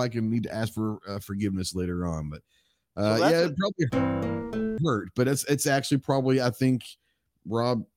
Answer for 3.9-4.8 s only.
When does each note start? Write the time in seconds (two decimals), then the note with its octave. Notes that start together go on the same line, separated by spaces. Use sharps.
3.92 G2 E3 C4
4.22 A#3
4.53 A3